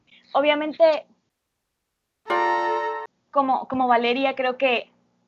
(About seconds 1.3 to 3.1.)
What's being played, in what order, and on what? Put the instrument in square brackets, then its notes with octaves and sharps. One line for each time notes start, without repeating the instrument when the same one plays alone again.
[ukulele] F4 D5 G5 [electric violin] A4 A#5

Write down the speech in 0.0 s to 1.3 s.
Obviamente,